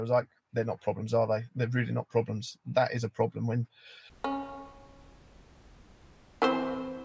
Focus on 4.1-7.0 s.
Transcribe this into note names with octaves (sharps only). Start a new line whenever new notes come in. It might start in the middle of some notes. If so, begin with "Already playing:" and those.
C#4
E3 C4 C5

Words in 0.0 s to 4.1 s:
I was like, they're not problems, are they? They're really not problems. That is a problem when,